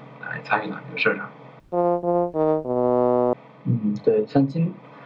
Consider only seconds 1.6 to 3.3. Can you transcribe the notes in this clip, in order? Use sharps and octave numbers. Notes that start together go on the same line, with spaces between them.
F3
F3
D#3
B2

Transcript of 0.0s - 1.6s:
来参与到这个事儿上。